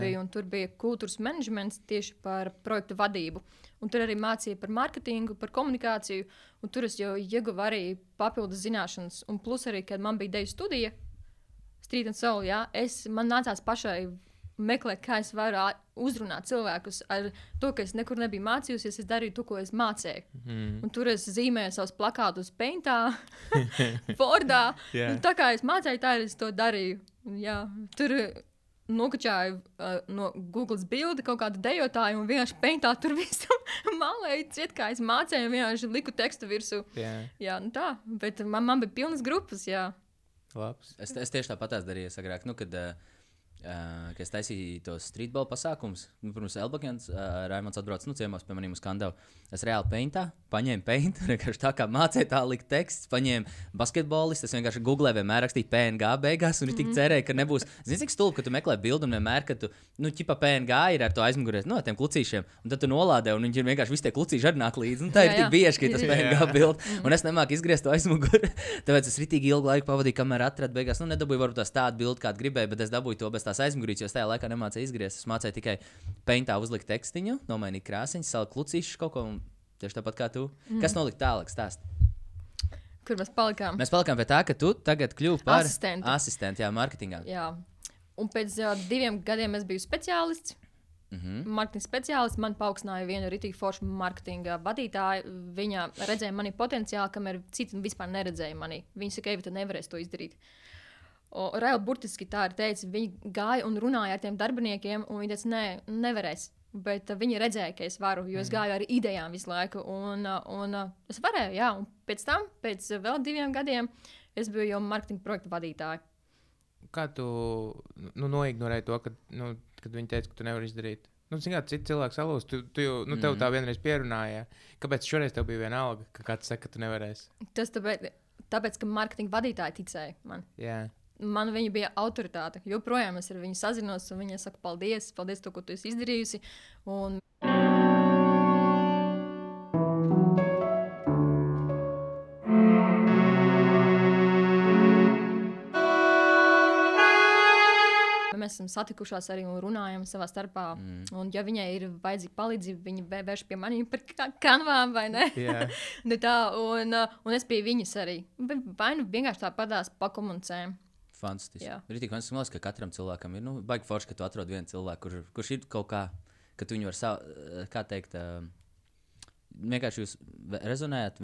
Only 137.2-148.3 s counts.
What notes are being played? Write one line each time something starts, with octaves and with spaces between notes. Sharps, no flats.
B2 F#3 C4 D4 C#5
E3
F#3
C#5
E5
D2
C#5
F3 F#3 A3
C3 F#3
C#3 A3
E4 F#4 D5
G#4 A4 G#5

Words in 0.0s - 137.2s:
biju, un tur bija kultūras menedžments tieši par projektu vadību. Un tur arī mācīja par mārketingu, par komunikāciju. un Tur es jau ieguvu arī papildus zināšanas. Un plus arī, kad man bija deju studija, Street and Soul, jā, es, man nācās pašai meklēt, kā es varu uzrunāt cilvēkus ar to, ka es nekur nebiju mācījusies. Es darīju to, ko es mācīju. Mm. Un tur es zīmēju savus plakātus Paintā, Fordā. Jā. Nu, tā kā es mācīju, tā arī es to darīju. Un, Jā, tur eh, nokačāju uh, no Google bildi kaut kādu dejotāju un vienkārši Paintā tur visu malēju ciet, kā es mācīju, un vienkārši liku tekstu virsū. Jā, Jā, nu tā, bet man, man bija pilnas grupas, jā. labs. Es, es tieši tāpat darīju agrāk, nu, kad uh, Uh, ka es taisīju tos streetbola pasākumus. Nu, pirms Elbakens, uh, Raimons atbrauc no nu, ciemos pie maniem uz Kandavu. Es reāli peintā, paņēmu peintu, vienkārši tā kā mācīju tā likt teksts, paņēmu basketbolistu. Es vienkārši googlēju, vienmēr rakstīju PNG beigās, un es tik cerēju, ka nebūs. Zini, cik stulbi, ka tu meklē bildi un vienmēr, ka tu, nu, ķipa PNG ir ar to aizmugurē, no tiem klucīšiem, un tad tu nolādē, un viņi vienkārši visi tie klucīši arī nāk līdzi. Tā Jā, ir tik jā. bieži, ka tas. PNG bildi, un es nemāku izgriezt to aizmuguri. Tāpēc es ritīgi ilgu laiku pavadīju, kamēr atradu beigās. Nu, nedabūju varbūt tādu bildi, kādu gribēju, bet es dabūju to bez tās aizmugurības, jo es tajā laikā nemācīju izgriezt. Es mācīju tikai peintā uzlikt tekstiņu, nomainīt krāsiņu, salikt klucīšus kaut ko. Tieši tāpat kā tu. Mm. Kas nolika tālāk? Stāst. Kur mēs palikām? Mēs palikām pie tā, ka tu tagad kļuvi par Asistentu. asistentu, jā, mārketingā. Jā. Un pēc uh, diviem gadiem es biju speciālists. Mm -hmm. Marketinga speciālists man paaugstināja vienu rītīgu foršu marketinga vadītāju. Viņa redzēja manī potenciālu, kamēr citi vispār neredzēja manī. Viņa saka, ka tu nevarēsi to izdarīt. Raila burtiski tā ir teica, viņi gāja un runāja ar tiem darbiniekiem, un viņi teica, nē, nevarēs. Bet uh, viņi redzēja, ka es varu, jo es gāju ar idejām visu laiku. Un, uh, un uh, es varēju, jā, un pēc tam, pēc vēl diviem gadiem, es biju jau marketinga projekta vadītāja. Kā tu nu, noignorēji to, ka, nu, kad viņi teica, ka tu nevari izdarīt? Nu, zini, kā cits cilvēks salūst, tu, tu jau, nu, tev Mhm. tā vienreiz pierunāja. Kāpēc šoreiz tev bija viena alga, ka kāds saka, ka tu nevarēsi? Tas tāpēc, tāpēc ka marketinga vadītāji ticēja man. Jā, Man viņa bija autoritāte. Joprojām es ar viņu sazinos, un viņa saka, paldies, paldies, to, ko tu esi izdarījusi. Un